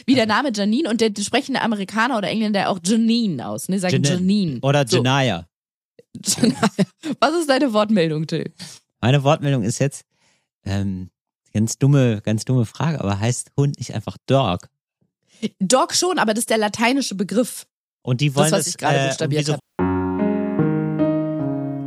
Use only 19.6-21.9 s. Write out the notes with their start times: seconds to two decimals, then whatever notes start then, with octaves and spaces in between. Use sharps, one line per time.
19.79 F#2
20.19 G#3
20.59 D#3
20.99 D#4
21.39 C#3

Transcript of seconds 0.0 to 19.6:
Wie der Name Janine und der sprechen der Amerikaner oder Engländer auch Janine aus, ne? Sagen Janine. Janine. Oder So. Janaya. Was ist deine Wortmeldung, Till? Meine Wortmeldung ist jetzt, ähm, ganz dumme, ganz dumme Frage, aber heißt Hund nicht einfach Dog? Dog schon, aber das ist der lateinische Begriff. Und die wollen was das, ich gerade äh, wieso hab.